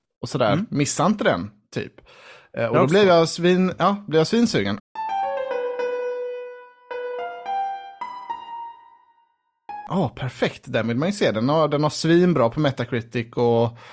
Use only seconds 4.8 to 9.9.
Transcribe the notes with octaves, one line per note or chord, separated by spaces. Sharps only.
A5
G5
C#5
C5
B4
B4
B4
F5
G5
B5
A#5
G#5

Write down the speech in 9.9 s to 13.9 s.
Ja, oh, perfekt, den vill man ju se. Den har, den har svinbra på Metacritic och